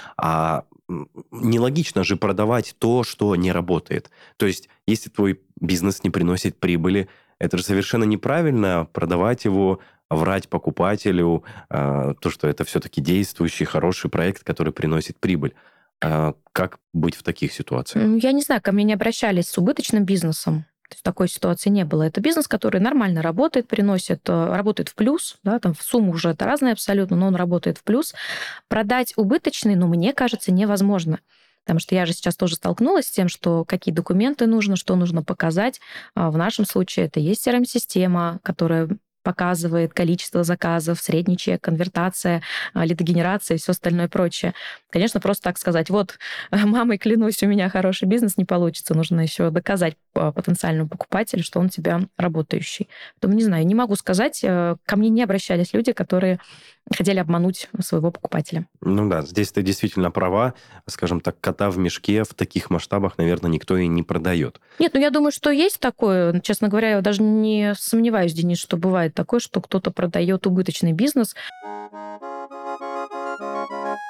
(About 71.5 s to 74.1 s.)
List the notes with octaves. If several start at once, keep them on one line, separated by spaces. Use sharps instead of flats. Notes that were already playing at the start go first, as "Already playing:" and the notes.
Already playing: F#5
G#3 D#4 G#4
G#3 D#4 G#4
C#4 F4 G#4
C#4 F4 G#4 D#6
D#6
C#4 F4 G#4 C#6
D#6
C#4 F4 G#4 D#6
F6
G#3 C#4 F4 D#6
C#6
G#3 C#4 F4 B5
G#5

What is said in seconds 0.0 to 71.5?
а нелогично же продавать то, что не работает. То есть, если твой бизнес не приносит прибыли, это же совершенно неправильно продавать его врать покупателю, а, то, что это все-таки действующий, хороший проект, который приносит прибыль. А как быть в таких ситуациях? Я не знаю, ко мне не обращались с убыточным бизнесом. То есть такой ситуации не было. Это бизнес, который нормально работает, приносит, э, работает в плюс, да, там в сумму уже это разное абсолютно, но он работает в плюс. Продать убыточный, ну, мне кажется, невозможно. Потому что я же сейчас тоже столкнулась с тем, что какие документы нужно, что нужно показать. А в нашем случае это есть CRM-система, которая показывает количество заказов, средний чек, конвертация, а, лидогенерация и все остальное прочее. Конечно, просто так сказать, вот, мамой клянусь, у меня хороший бизнес не получится, нужно еще доказать потенциальному покупателю, что он у тебя работающий. Поэтому не знаю, не могу сказать, э, ко мне не обращались люди, которые хотели обмануть своего покупателя. Ну да, здесь ты действительно права. Скажем так, кота в мешке в таких масштабах, наверное, никто и не продает. Нет, ну я думаю, что есть такое. Честно говоря, я даже не сомневаюсь, Денис, что бывает такое, что кто-то продает убыточный бизнес,